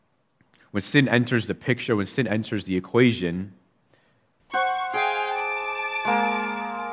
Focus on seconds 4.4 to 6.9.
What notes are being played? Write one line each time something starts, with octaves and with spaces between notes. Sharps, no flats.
C5 F#5 C#6
G#4 D#5 F5 G5 G#5
A5 D6
G#3 A#3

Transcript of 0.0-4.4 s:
when sin enters the picture, when sin enters the equation,